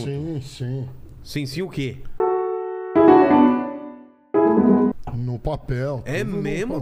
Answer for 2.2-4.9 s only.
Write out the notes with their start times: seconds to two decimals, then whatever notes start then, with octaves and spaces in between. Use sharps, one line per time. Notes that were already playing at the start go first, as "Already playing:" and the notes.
Already playing: F#4 A4
2.96 E4 G#4
3.08 D4 F#4
3.22 C#4
3.30 B3 D4
4.34 E4 G#4
4.45 A3
4.57 G#3 B3
4.68 G#3 B3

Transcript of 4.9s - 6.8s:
No papel. É no mesmo?